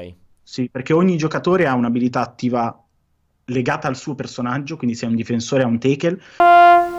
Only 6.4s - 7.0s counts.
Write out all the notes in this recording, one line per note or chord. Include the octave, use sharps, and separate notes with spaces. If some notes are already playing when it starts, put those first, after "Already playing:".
Already playing: F4